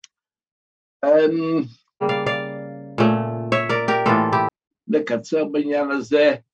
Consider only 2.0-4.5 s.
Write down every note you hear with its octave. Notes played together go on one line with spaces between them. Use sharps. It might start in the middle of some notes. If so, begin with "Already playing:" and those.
Already playing: C#3 G3 A#3 C#4
D5 F5
D5 F5
A#2 A3 C#4
C#5 E5
A#4 D5
G4 A#4
A2 E3 A#3 F4 A4
E4 G4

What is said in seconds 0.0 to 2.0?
אמ,